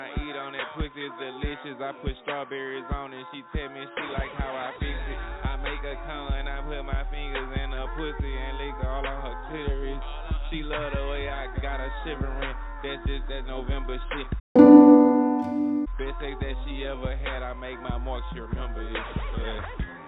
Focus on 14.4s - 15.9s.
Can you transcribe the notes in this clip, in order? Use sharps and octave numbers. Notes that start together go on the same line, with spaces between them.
B3 D4